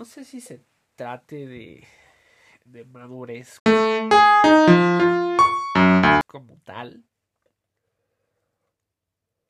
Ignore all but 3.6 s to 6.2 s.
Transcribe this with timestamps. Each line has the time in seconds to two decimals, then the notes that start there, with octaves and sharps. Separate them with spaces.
3.66 A3
4.11 G#4
4.44 D#4
4.67 F3
5.00 F4
5.39 C#6
5.75 F#2
6.03 D2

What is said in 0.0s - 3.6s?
sé si se trate de, de madurez